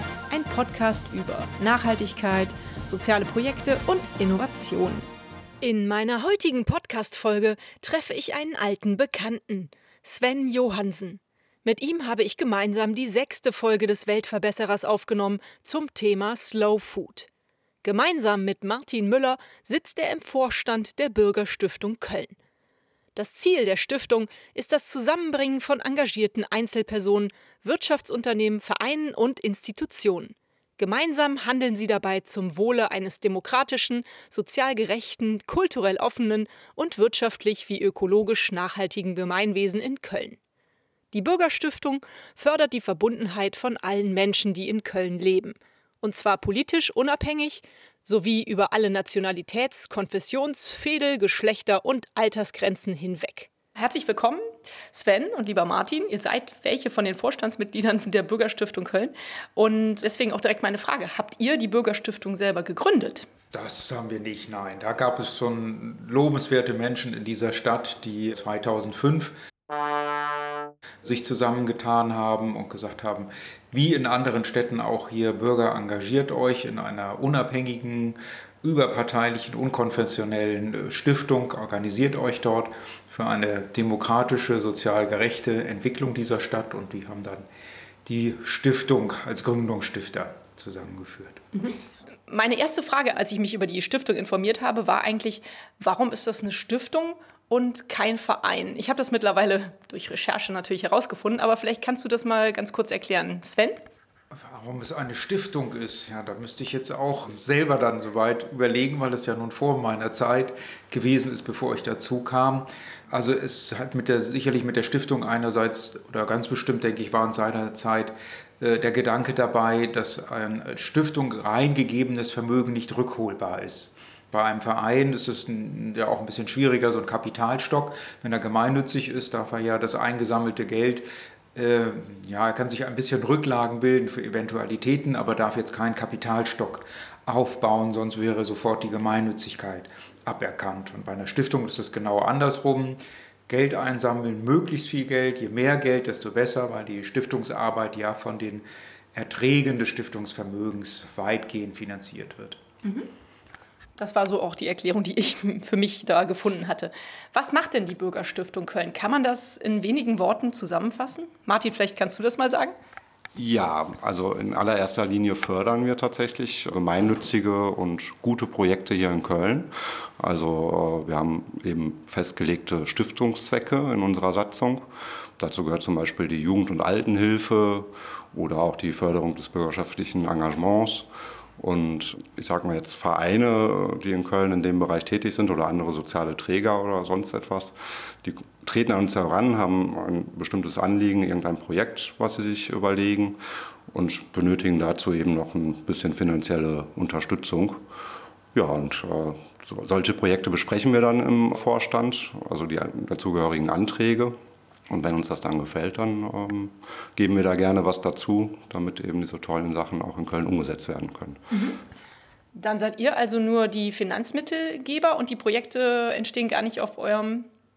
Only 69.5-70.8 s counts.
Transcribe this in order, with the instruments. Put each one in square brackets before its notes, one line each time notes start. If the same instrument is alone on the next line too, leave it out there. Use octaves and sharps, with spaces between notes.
[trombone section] D3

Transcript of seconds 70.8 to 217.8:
sich zusammengetan haben und gesagt haben, wie in anderen Städten auch hier, Bürger, engagiert euch in einer unabhängigen, überparteilichen, unkonventionellen Stiftung, organisiert euch dort für eine demokratische, sozial gerechte Entwicklung dieser Stadt und die haben dann die Stiftung als Gründungsstifter zusammengeführt. Mhm. Meine erste Frage, als ich mich über die Stiftung informiert habe, war eigentlich, warum ist das eine Stiftung und kein Verein? Ich habe das mittlerweile durch Recherche natürlich herausgefunden, aber vielleicht kannst du das mal ganz kurz erklären. Sven? Warum es eine Stiftung ist, ja, da müsste ich jetzt auch selber dann soweit überlegen, weil es ja nun vor meiner Zeit gewesen ist, bevor ich dazu kam. Also es hat mit der, sicherlich mit der Stiftung einerseits, oder ganz bestimmt, denke ich, war in seiner Zeit äh, der Gedanke dabei, dass ein Stiftung reingegebenes Vermögen nicht rückholbar ist. Bei einem Verein ist es ja auch ein bisschen schwieriger, so ein Kapitalstock. Wenn er gemeinnützig ist, darf er ja das eingesammelte Geld äh, ja, er kann sich ein bisschen Rücklagen bilden für Eventualitäten, aber darf jetzt keinen Kapitalstock aufbauen, sonst wäre sofort die Gemeinnützigkeit aberkannt. Und bei einer Stiftung ist es genau andersrum. Geld einsammeln, möglichst viel Geld, je mehr Geld, desto besser, weil die Stiftungsarbeit ja von den Erträgen des Stiftungsvermögens weitgehend finanziert wird. Mhm. Das war so auch die Erklärung, die ich für mich da gefunden hatte. Was macht denn die Bürgerstiftung Köln? Kann man das in wenigen Worten zusammenfassen? Martin, vielleicht kannst du das mal sagen? Ja, also in allererster Linie fördern wir tatsächlich gemeinnützige und gute Projekte hier in Köln. Also äh, wir haben eben festgelegte Stiftungszwecke in unserer Satzung. Dazu gehört zum Beispiel die Jugend- und Altenhilfe oder auch die Förderung des bürgerschaftlichen Engagements und ich sage mal jetzt Vereine, die in Köln in dem Bereich tätig sind oder andere soziale Träger oder sonst etwas, die treten an uns heran, haben ein bestimmtes Anliegen, irgendein Projekt, was sie sich überlegen und benötigen dazu eben noch ein bisschen finanzielle Unterstützung. Ja, und äh, solche Projekte besprechen wir dann im Vorstand, also die dazugehörigen Anträge. Und wenn uns das dann gefällt, dann ähm, geben wir da gerne was dazu, damit eben diese tollen Sachen auch in Köln umgesetzt werden können. Mhm. Dann seid ihr also nur die Finanzmittelgeber und die Projekte entstehen gar nicht auf eurem